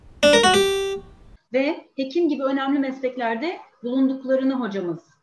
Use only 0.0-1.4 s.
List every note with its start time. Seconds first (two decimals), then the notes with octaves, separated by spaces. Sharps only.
0.23 D4
0.33 A#4
0.43 F#4
0.54 G4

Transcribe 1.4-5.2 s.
ve hekim gibi önemli mesleklerde bulunduklarını hocamız